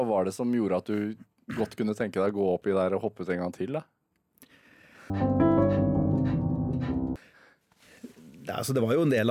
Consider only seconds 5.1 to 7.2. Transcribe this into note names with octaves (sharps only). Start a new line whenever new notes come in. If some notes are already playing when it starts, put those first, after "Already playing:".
Already playing: G2
G1 C4
G1 E4
G2 C#5
G#1
G#1
C3
E2
E2
C3
C2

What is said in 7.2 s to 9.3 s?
Det, altså, det var jo en del